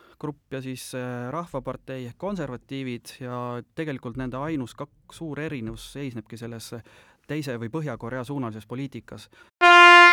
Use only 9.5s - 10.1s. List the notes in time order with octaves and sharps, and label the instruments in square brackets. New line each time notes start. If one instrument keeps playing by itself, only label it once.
[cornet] F4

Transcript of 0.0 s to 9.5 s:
grupp ja siis äh, Rahvapartei ehk konservatiivid ja tegelikult nende ainus kaks suur erinevus seisnebki selles teise või Põhja-Korea suunalises poliitikas.